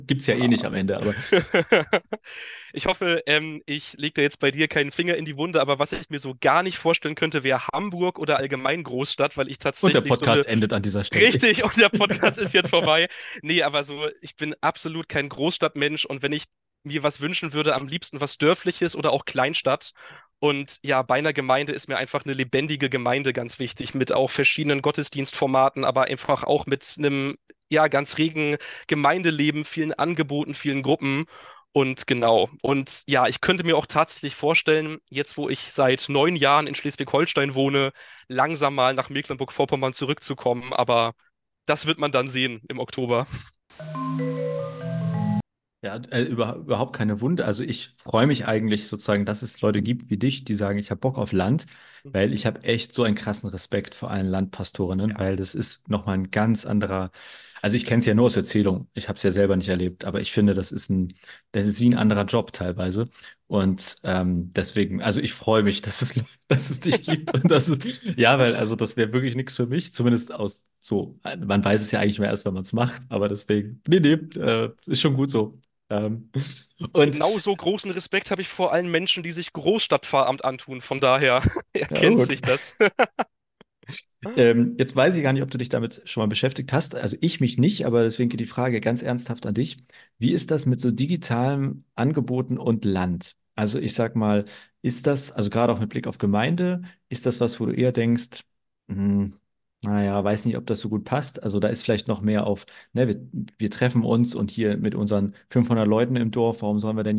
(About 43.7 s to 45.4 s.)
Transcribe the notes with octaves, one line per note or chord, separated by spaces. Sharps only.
D#3
C4
B4
C#5
B2
E3
A2
G#3